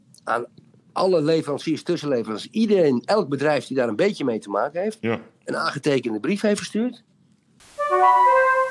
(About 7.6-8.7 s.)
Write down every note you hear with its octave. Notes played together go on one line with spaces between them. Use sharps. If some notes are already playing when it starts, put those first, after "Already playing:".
D5
F#4
B5
B5
C5